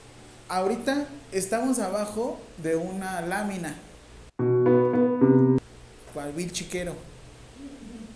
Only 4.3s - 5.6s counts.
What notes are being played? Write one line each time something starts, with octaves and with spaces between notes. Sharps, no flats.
B2
B3
B3
C3